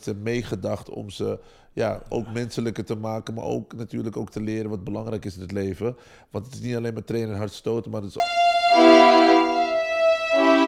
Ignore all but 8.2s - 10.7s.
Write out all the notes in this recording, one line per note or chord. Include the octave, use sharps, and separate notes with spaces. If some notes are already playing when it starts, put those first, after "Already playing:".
Already playing: F5
B3 E4 G4
E5
C#4 E4 G4